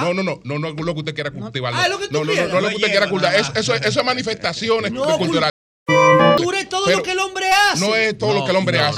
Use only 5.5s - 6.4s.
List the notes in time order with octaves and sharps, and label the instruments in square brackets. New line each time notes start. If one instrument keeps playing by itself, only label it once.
[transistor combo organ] D#3 [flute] C5 [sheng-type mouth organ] B5 D6
[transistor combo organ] E3 A#3 G#5 [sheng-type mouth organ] D5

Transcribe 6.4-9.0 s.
cultura es todo Pero lo que el hombre hace. No es todo lo que el hombre No, hace.